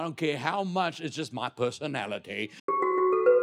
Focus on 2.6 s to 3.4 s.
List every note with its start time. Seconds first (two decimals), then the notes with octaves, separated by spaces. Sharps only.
2.68 G4
2.82 F#4
2.98 F#4
3.12 A4
3.26 B4